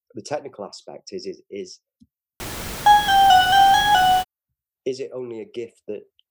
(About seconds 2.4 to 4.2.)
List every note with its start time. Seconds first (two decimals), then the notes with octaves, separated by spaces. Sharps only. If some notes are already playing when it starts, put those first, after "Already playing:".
2.86 G#5
3.08 G5
3.30 F#5
3.52 G5
3.74 G#5
3.95 F#5